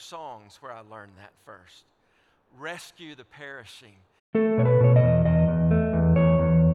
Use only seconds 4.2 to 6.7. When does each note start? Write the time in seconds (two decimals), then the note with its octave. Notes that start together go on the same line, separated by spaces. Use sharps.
4.35 A3 A4
4.58 B2 C#5
4.65 B4
4.80 B2 C#5
4.96 D#5
5.03 E2
5.25 E2 D#5
5.48 E2
5.71 A3
5.93 E2
6.16 E2 C#5
6.39 E2